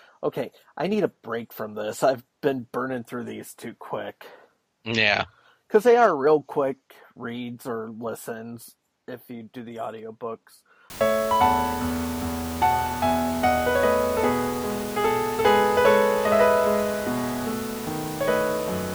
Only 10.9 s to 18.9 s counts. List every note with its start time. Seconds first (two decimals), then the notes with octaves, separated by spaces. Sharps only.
11.01 A3 C#5 E5
11.31 B5
11.41 E2 F#5 A5
11.81 E2
12.21 E2
12.61 B2 F#5 A5
13.02 E2 E5 G#5
13.43 E2 D#5 F#5
13.66 B4
13.75 C#5
13.83 A3 B4 D#5
14.17 A4
14.23 B2 G#4 B4
14.64 G#3
14.96 G#4
15.04 B2 A4
15.39 A4
15.45 G#3 G#4 B4
15.77 B4
15.85 G#3 A4 C#5
16.25 G#3 D#5
16.32 E5
16.39 B4 D#5
16.65 G#3
17.07 B2
17.46 A3
17.87 D#3
18.21 C#5
18.27 A3 B4 D#5
18.68 F#2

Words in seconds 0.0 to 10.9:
okay, I need a break from this. I've been burning through these too quick. Yeah, because they are real quick reads or listens if you do the audiobooks,